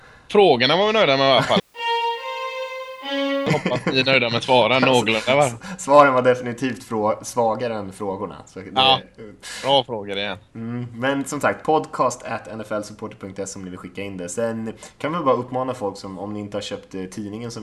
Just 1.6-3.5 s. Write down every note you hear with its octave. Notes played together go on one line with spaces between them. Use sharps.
A#4
C5
C#4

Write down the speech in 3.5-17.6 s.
Hoppas ni är nöjda med svaren någorlunda va? Svaren var definitivt svagare än frågorna. Det... Ja, bra frågor igen. Mm, men som sagt, podcast at nflsupporter.se om ni vill skicka in det. Sen kan vi bara uppmana folk som, om ni inte har köpt eh, tidningen som